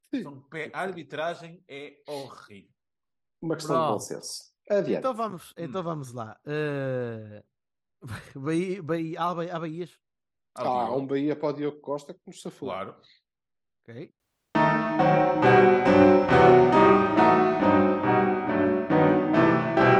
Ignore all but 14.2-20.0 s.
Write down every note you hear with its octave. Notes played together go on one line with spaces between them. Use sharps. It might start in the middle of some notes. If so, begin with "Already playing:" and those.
D#3 A3 D#4
D#3 F#3 C4 F#4
B2 G3 C4 F#4
G2 F#3 C4
E2 C3 F#3 B3 F#4
A2 G3 D#4
E3 A3 D#4 F#4
G2 F#3 C4 D#4
B2 G3 D#4 F#4
G2 F#3 A3
G2 D#3 F#3 B3 D#4
C3 E3 A3 E4
B2 G3 C4 E4 G4